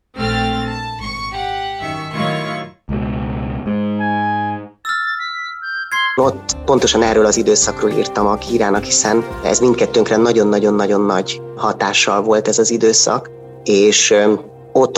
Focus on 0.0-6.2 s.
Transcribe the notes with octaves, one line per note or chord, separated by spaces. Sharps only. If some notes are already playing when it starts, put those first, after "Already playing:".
A#1 A3 C4 G5 F6 A6
A5
G#1 C#6
G4 F#5
F#2 D#3 E5 C#6
A2 D#3 F#3 E4 F4 C#6
C#2 B2
G#2
G#5
E6 F6 A6
B6
G6
C6 G#6 C7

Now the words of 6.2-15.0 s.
ott pontosan erről az időszakról írtam a kírának, hiszen ez mindkettőnkre nagyon-nagyon-nagyon nagy hatással volt ez az időszak, és ott